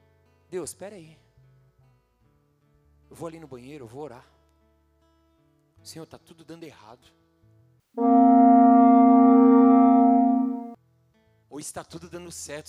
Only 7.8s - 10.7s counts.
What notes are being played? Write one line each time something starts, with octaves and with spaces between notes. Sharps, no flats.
A#3 C4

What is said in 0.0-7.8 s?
Deus, espera aí. Eu vou ali no banheiro, eu vou orar. Senhor, está tudo dando errado.